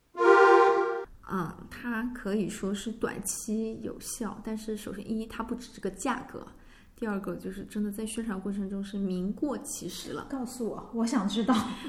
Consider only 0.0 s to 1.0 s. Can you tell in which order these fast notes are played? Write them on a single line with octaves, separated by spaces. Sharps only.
F4 A#4 G4